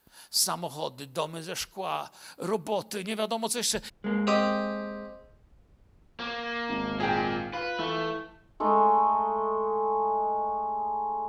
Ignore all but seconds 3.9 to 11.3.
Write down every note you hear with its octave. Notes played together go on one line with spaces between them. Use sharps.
G#3 A#3
C4 G4 D#5
A#3
G#1
A#2 G#4 G5
F4 B4
E3 A3
G#3 A3 D#4